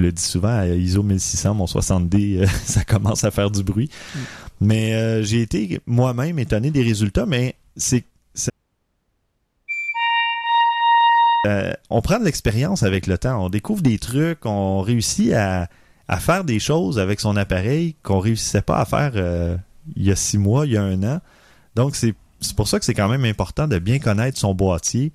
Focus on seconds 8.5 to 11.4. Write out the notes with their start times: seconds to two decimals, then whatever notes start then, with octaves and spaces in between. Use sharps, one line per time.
9.69 D7
9.94 A#5
10.42 A#5
10.73 A#5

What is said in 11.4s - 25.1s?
on prend de l'expérience avec le temps, on découvre des trucs, on réussit à faire des choses avec son appareil qu'on réussissait pas à faire euh, il y a six mois, il y a un an. Donc c'est pour ça que c'est quand même important de bien connaître son boîtier